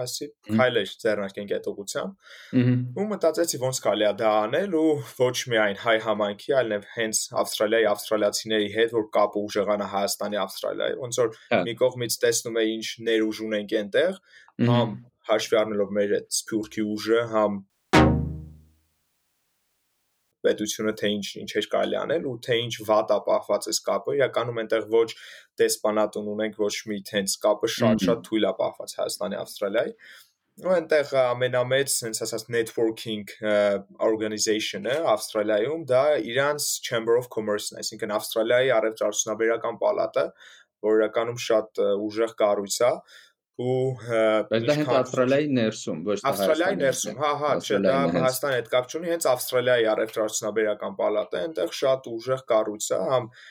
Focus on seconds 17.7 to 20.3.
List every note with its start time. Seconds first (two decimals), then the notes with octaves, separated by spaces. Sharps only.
17.93 D#2 C3 D#3 F#3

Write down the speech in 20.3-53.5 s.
պետությունը թե ինչ ինչ էր կարելի անել ու թե ինչ վատ ապահված է կապը, իրականում այնտեղ ոչ դեսպանատուն ունենք, ոչ մի տենց կապը շատ-շատ թույլ է պահված Հայաստանի, Ավստրալիայի ու այնտեղ ամենամեծ sense ասած networking organization-ը Ավստրալիայում դա իրանց Chamber of Commerce-ն, այսինքն Ավստրալիայի առևտրարդյունաբերական պալատը, որ իրականում շատ ուժեղ կառույց է, ու բայց դա հենց Ավստրալիայի ներսում, ոչ թե Ավստրալիայի ներսում, հա, հա, չէ, դա Հայաստանի հետ կապ չունի, հենց Ավստրալիայի առևտրարդյունաբերական պալատը, այնտեղ շատ ուժեղ կառույց է, համ